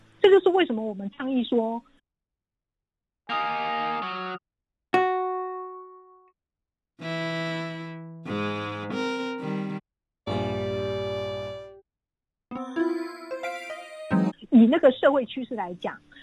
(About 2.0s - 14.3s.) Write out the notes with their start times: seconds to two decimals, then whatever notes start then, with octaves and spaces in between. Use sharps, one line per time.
3.30 A#3 D#4 G#5 D#6 F6 F7
4.02 F#3
4.94 F#4
7.00 E3 E4
8.25 G#2 G#3
8.93 C4 A#4
9.40 D#3 G3
10.27 A#1 G2 A#2 G3 D5
12.51 B3 C4
12.76 E4 F4
13.31 C5
13.43 F5 B6 D7
13.70 D#5
14.11 E3 F#3 G#3 C4 D#4